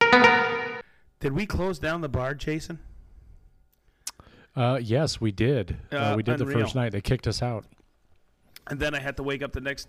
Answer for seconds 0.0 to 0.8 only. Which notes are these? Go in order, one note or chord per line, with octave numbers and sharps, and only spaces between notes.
A#4
B3
A#4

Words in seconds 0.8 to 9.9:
Did we close down the bar, Jason? Uh, yes, we did. Uh, Uh, we did the first night. They kicked us out. And then I had to wake up the next